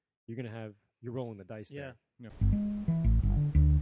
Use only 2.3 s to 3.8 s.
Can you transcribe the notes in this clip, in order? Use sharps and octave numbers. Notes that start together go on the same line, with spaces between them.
G1
G#3
E3
A1
G1
D3
D2